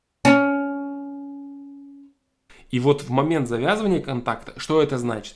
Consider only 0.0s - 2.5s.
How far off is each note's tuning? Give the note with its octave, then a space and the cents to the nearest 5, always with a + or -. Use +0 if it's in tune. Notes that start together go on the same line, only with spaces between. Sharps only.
C#4 +20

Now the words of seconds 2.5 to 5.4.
И вот в момент завязывания контакта, что это значит?